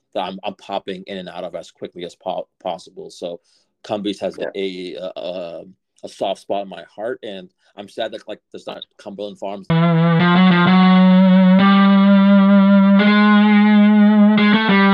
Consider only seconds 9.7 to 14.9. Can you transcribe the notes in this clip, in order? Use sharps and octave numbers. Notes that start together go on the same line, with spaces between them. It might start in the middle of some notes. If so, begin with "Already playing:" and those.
Already playing: E3
F3
F#3
F3
F#3
G3
G#3
G#3
A3
G3